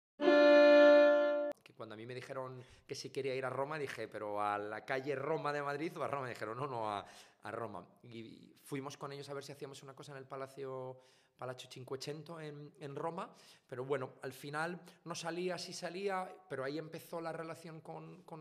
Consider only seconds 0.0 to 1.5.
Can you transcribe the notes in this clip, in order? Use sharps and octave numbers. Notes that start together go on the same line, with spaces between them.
D4 F4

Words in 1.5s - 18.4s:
Que cuando a mí me dijeron que si quería ir a Roma, dije, pero a la calle Roma de Madrid o a Roma. Me dijeron, no, no, a, a Roma. Y fuimos con ellos a ver si hacíamos una cosa en el Palacio Palazzo Cinquecento en, en Roma. Pero bueno, al final no salía, sí salía, pero ahí empezó la relación con, con